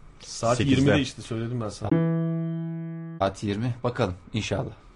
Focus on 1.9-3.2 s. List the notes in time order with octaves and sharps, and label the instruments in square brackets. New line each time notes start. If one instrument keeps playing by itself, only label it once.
[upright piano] E3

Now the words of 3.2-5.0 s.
Saat 20. Bakalım inşallah.